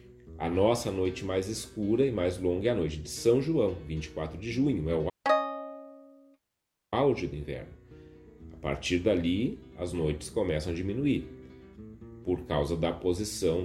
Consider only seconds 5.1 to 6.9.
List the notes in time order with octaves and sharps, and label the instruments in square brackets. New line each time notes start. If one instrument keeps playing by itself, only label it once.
[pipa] C#4 D#5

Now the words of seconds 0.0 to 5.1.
A nossa noite mais escura e mais longa é a noite de São João, 24 de junho, é o